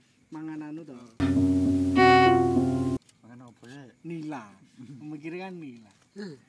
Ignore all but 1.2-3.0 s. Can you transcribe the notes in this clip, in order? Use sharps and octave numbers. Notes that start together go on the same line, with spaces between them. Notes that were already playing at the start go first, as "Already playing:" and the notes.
Already playing: F#2 C3
F#2
F#2
C3 F#4
F4
C3